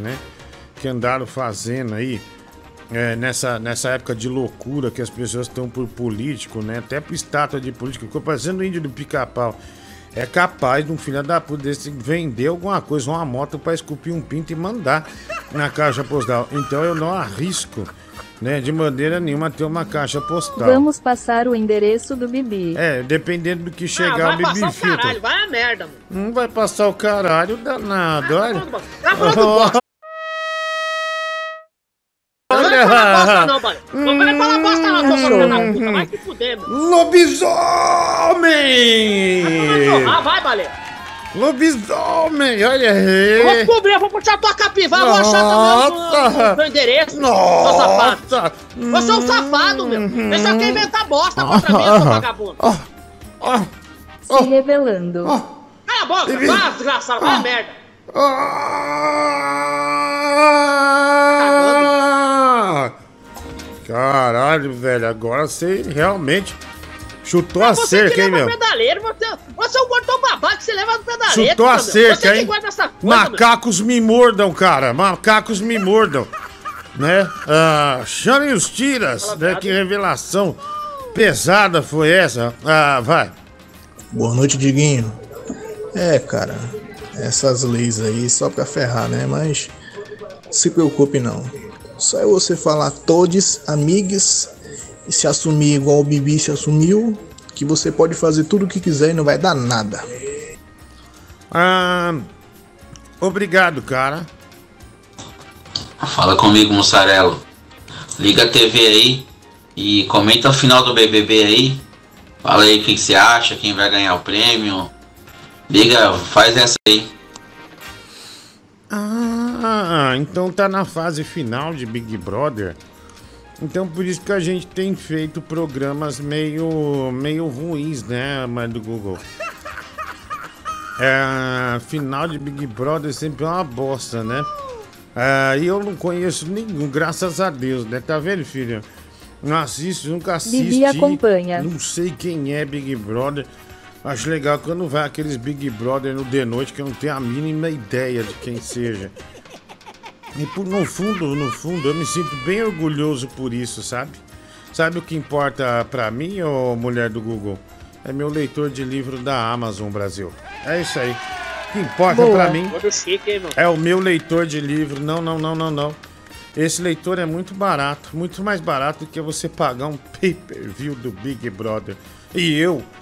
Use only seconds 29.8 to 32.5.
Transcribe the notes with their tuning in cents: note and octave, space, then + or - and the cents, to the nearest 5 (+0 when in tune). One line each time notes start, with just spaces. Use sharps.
D#5 +45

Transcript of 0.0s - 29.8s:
né? Que andaram fazendo aí. É, nessa, nessa época de loucura que as pessoas estão por político, né? Até por estátua de político. Ficou parecendo índio do pica-pau. É capaz de um filho da puta desse vender alguma coisa, uma moto para esculpir um pinto e mandar na caixa postal. Então eu não arrisco né? De maneira nenhuma ter uma caixa postal. Vamos passar o endereço do Bibi. É, dependendo do que chegar ah, o Bibi filtra. Vai caralho, vai a merda, mano. Não vai passar o caralho danado, olha. Tá falando bosta,